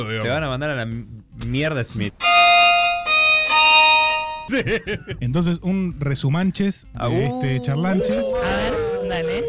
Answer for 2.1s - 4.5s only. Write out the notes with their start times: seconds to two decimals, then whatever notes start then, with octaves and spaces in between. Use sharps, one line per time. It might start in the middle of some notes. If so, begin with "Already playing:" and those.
2.21 F5 D#6
3.06 D#5
3.48 D#5 A#5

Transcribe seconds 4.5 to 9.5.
Sí. Entonces, un resumanches Ah, de uh. este charlanches. A ver, dale.